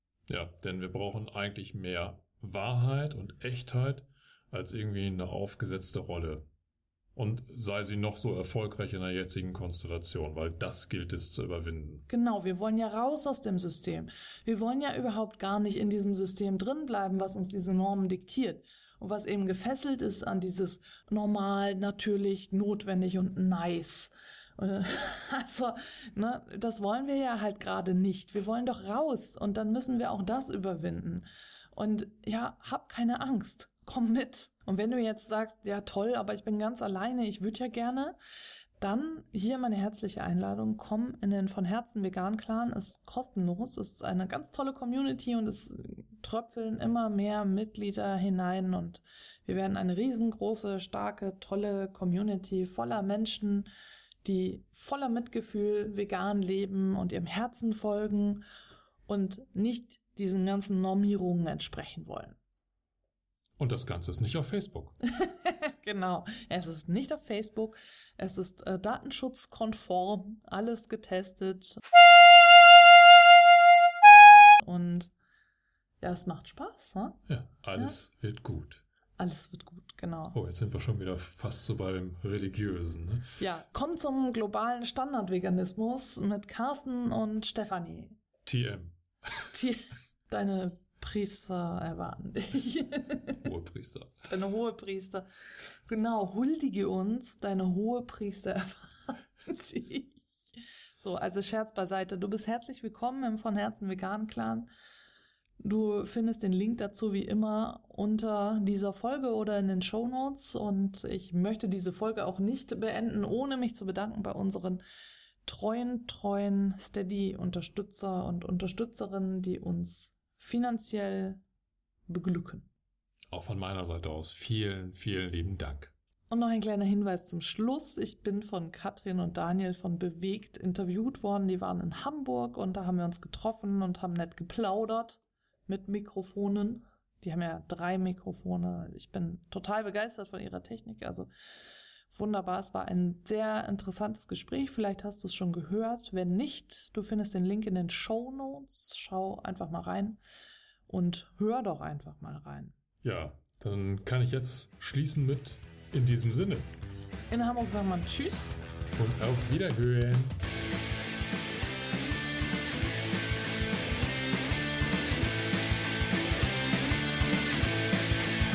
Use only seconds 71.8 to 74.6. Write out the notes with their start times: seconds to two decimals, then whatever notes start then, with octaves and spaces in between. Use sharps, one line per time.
71.93 F5
74.03 G#5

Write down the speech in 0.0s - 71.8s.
Ja, denn wir brauchen eigentlich mehr Wahrheit und Echtheit als irgendwie eine aufgesetzte Rolle. Und sei sie noch so erfolgreich in der jetzigen Konstellation, weil das gilt es zu überwinden. Genau, wir wollen ja raus aus dem System. Wir wollen ja überhaupt gar nicht in diesem System drin bleiben, was uns diese Normen diktiert und was eben gefesselt ist an dieses normal, natürlich, notwendig und nice. Also, ne, das wollen wir ja halt gerade nicht. Wir wollen doch raus und dann müssen wir auch das überwinden. Und ja, hab keine Angst. Komm mit. Und wenn du jetzt sagst, ja toll, aber ich bin ganz alleine, ich würde ja gerne, dann hier meine herzliche Einladung. Komm in den von Herzen Vegan Clan. Ist kostenlos. Ist eine ganz tolle Community und es tröpfeln immer mehr Mitglieder hinein und wir werden eine riesengroße, starke, tolle Community voller Menschen, die voller Mitgefühl vegan leben und ihrem Herzen folgen und nicht diesen ganzen Normierungen entsprechen wollen. Und das Ganze ist nicht auf Facebook. genau. Es ist nicht auf Facebook. Es ist äh, datenschutzkonform, alles getestet